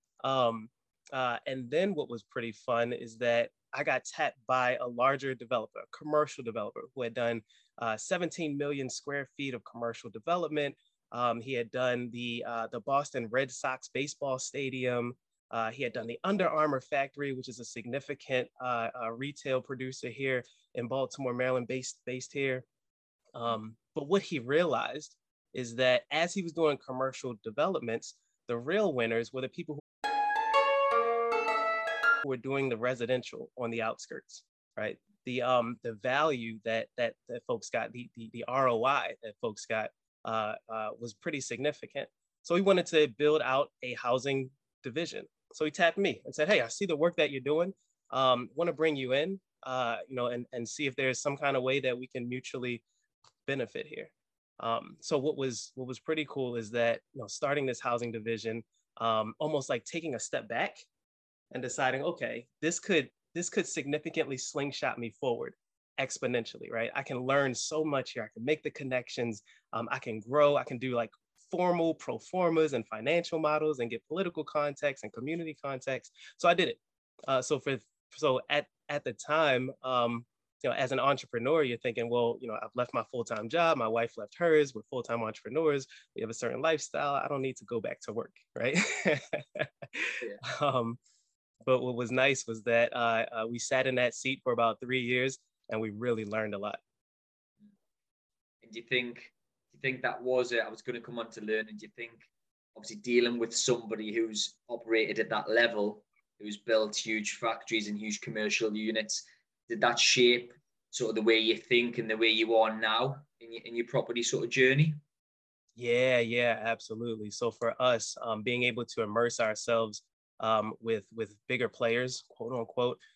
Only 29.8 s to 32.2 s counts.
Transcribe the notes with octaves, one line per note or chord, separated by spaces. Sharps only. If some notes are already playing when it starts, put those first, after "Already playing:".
G#5
A5
C#5
A#3
A4
E5
G#5
F6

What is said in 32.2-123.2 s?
were doing the residential on the outskirts, right? The um the value that that that folks got, the the, the ROI that folks got uh, uh, was pretty significant. So he wanted to build out a housing division. So he tapped me and said, "Hey, I see the work that you're doing. Um, want to bring you in, uh, you know, and and see if there's some kind of way that we can mutually benefit here." Um, so what was what was pretty cool is that you know starting this housing division, um, almost like taking a step back and deciding, okay, this could this could significantly slingshot me forward exponentially, right? I can learn so much here. I can make the connections. Um, I can grow. I can do like formal pro formas and financial models and get political context and community context. So I did it. Uh, so for so at at the time, um, you know, as an entrepreneur, you're thinking, well, you know, I've left my full time job, my wife left hers, we're full time entrepreneurs, we have a certain lifestyle. I don't need to go back to work, right? yeah. um, but what was nice was that uh, uh, we sat in that seat for about three years, and we really learned a lot. And do you think, do you think that was it? I was going to come on to learn, and do you think, obviously, dealing with somebody who's operated at that level, who's built huge factories and huge commercial units did that shape sort of the way you think and the way you are now in your, in your property sort of journey? Yeah, yeah, absolutely. So for us, um, being able to immerse ourselves um, with with bigger players, quote unquote,